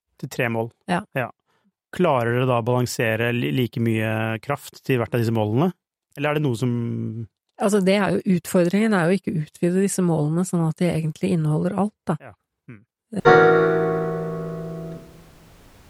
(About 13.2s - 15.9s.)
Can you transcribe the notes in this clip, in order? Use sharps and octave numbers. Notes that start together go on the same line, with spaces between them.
A1 C#4 D4 F#4 A#4